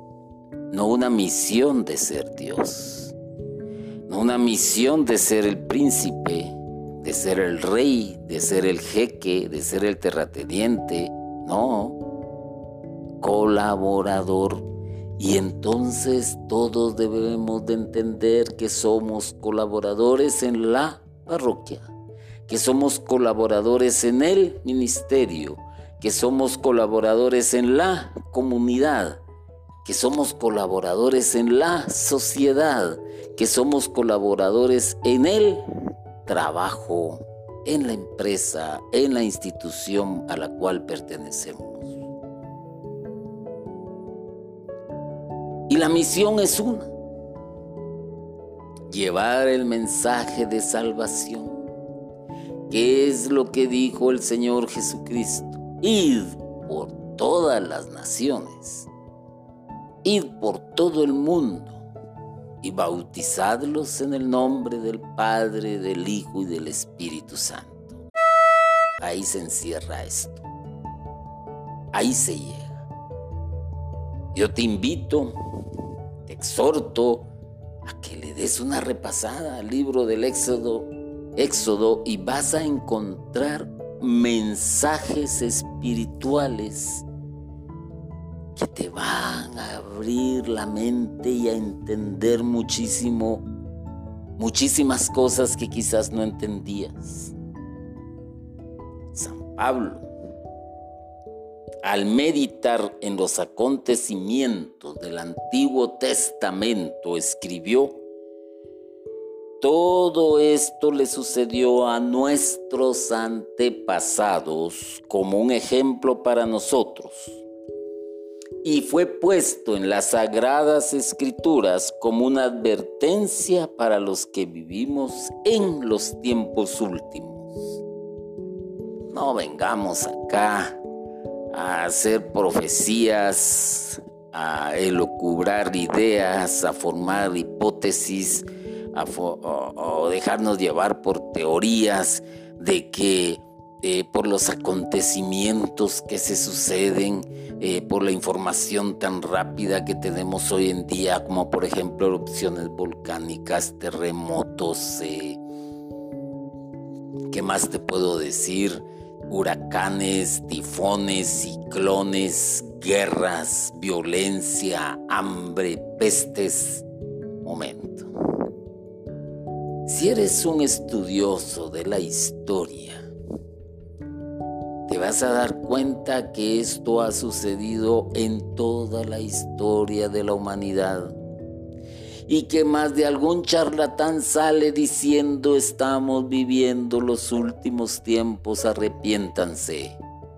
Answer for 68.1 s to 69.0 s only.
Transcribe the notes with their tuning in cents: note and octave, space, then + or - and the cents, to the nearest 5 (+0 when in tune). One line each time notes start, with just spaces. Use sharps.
E5 -10